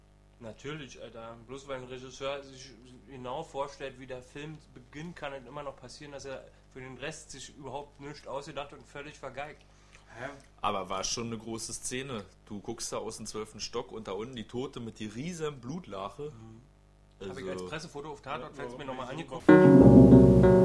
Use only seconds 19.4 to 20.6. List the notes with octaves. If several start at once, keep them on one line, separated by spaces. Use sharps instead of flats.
D#3 F#3
C#3
C3
C2 A#2
C3
C3 F#3
F#3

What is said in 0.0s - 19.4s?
Natürlich, Alter. Bloß weil ein Regisseur sich genau vorstellt, wie der Film beginnt, kann es immer noch passieren, dass er für den Rest sich überhaupt nichts ausgedacht und völlig vergeigt. Hä? Aber war schon eine große Szene. Du guckst da aus dem zwölften Stock und da unten die Tote mit die riesen Blutlache. Also, Habe ich als Pressefoto auf Tatort, falls mir nochmal angeguckt.